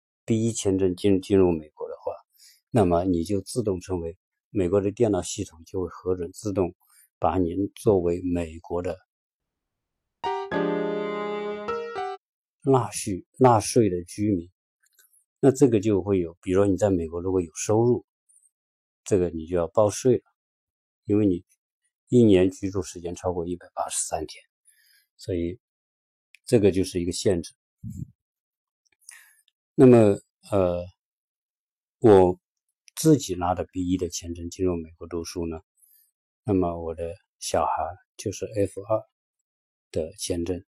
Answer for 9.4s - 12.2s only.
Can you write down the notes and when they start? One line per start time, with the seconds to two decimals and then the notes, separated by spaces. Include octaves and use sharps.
10.24 G4 F#5 A#5
10.52 F3 G#3 D4 G4 G#6
11.68 A#4 E6
11.96 G4 F#5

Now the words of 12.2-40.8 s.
纳税纳税的居民。那这个就会有，比如说你在美国如果有收入，这个你就要报税了，因为你一年居住时间超过一百八十三天。所以，这个就是一个限制。那么，呃，我 自己拿的 B 一的签证进入美国读书呢，那么我的小孩 就是 F 二 的签证。